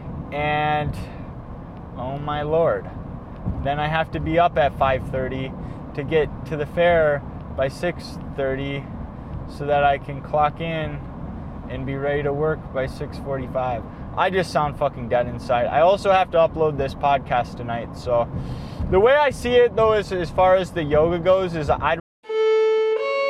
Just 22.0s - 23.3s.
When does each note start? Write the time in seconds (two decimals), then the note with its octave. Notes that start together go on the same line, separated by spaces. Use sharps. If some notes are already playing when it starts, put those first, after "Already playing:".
22.27 A4
22.99 C#5